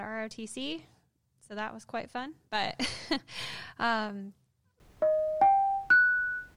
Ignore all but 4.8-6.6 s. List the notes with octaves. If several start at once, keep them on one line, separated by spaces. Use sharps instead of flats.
D#5
G5
F#6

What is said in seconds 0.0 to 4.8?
ROTC, so that was quite fun. But um,